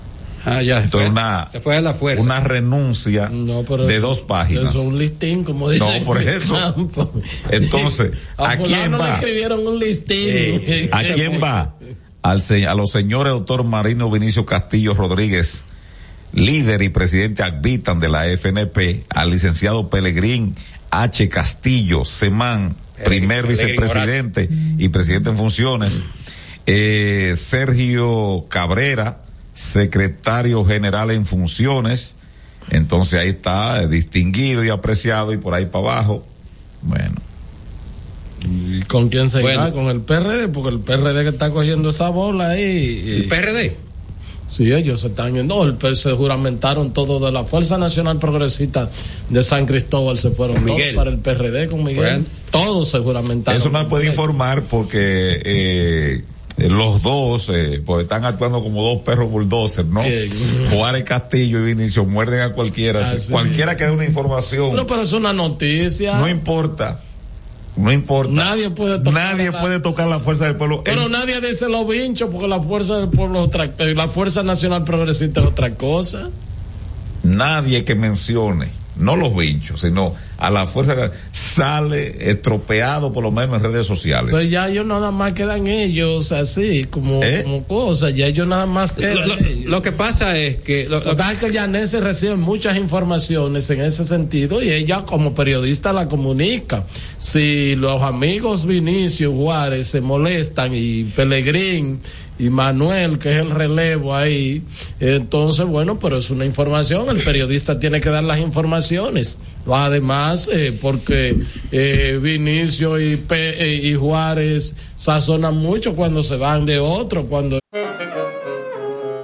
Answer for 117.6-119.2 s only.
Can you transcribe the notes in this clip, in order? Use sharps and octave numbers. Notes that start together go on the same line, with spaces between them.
G#3
G3 F5
F3
D#3 C#5
C#3 C5
C3 G#4
C#3
C3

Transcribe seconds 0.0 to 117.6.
Ah, ya, Entonces, fue, una, se fue a la fuerza. una renuncia No, pero de eso- dos páginas. Eso es un listín, como dice. No, por eso. Entonces, ¿a quién va? escribieron un listín. Eh, ¿A quién va? Al, se- a los señores doctor Marino Vinicio Castillo Rodríguez, líder y presidente Agbitan de la FNP, al licenciado Pelegrín H. Castillo Semán, primer vicepresidente y presidente en funciones, eh, Sergio Cabrera, secretario general en funciones, entonces ahí está, eh, distinguido y apreciado y por ahí para abajo, bueno. ¿Y ¿Con quién se Bueno. irá? Con el PRD, porque el PRD que está cogiendo esa bola ahí. ¿El PRD? Sí, ellos se están. El P- se juramentaron todos de la Fuerza Nacional Progresista de San Cristóbal, se fueron Miguel. todos para el PRD con Miguel. Bueno. Todos se juramentaron. Eso no puede informar porque eh, eh, los dos eh, pues están actuando como dos perros bulldozer, ¿no? Juárez Castillo y Vinicio muerden a cualquiera. Si Así cualquiera que dé una información, Pero, pero es una noticia. no importa. No importa. Nadie puede tocar Nadie la- puede tocar la fuerza del pueblo. Pero El- nadie dice los vinchos porque la fuerza del pueblo es otra, eh, la fuerza nacional progresista es otra cosa. nadie que mencione, no los bichos, sino a la fuerza que sale estropeado por lo menos en redes sociales. Pues ya ellos nada más quedan ellos así, como, ¿Eh? como cosas, ya ellos nada más Lo, quedan. lo- ellos. lo que pasa es que lo- Lo lo- que pasa es que Yanet se recibe muchas informaciones en ese sentido y ella como periodista la comunica. Si los amigos Vinicio Juárez se molestan y Pelegrín y Manuel, que es el relevo ahí, entonces bueno, pero es una información, el periodista tiene que dar las informaciones. Además, eh, porque eh, Vinicio y, Pe- eh, y Juárez sazonan mucho cuando se van de otro, cuando